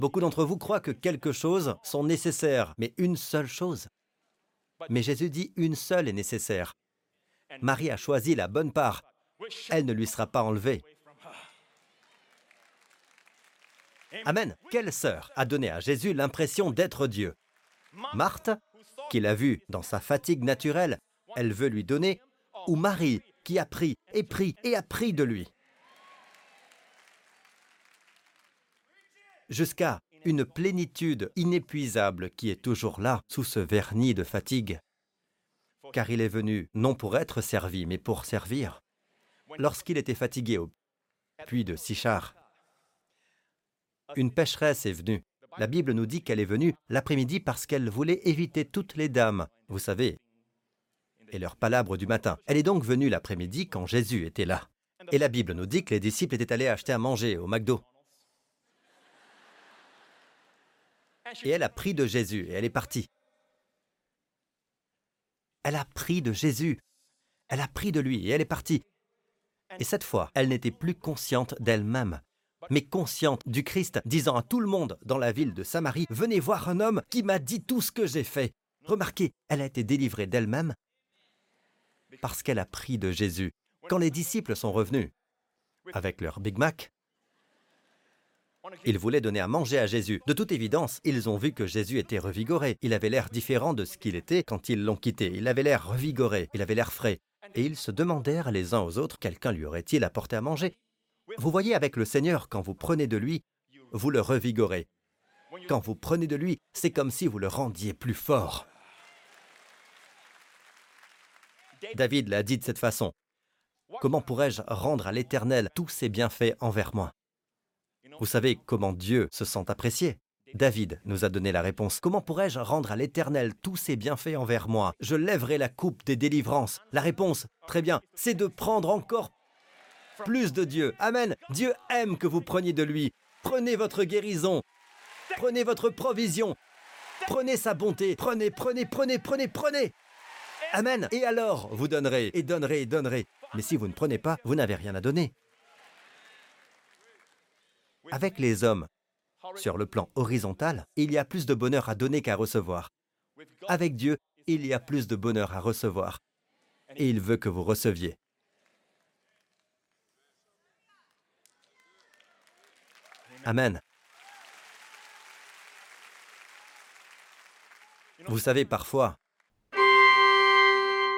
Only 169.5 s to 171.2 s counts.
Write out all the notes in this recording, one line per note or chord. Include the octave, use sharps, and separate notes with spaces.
G4 C6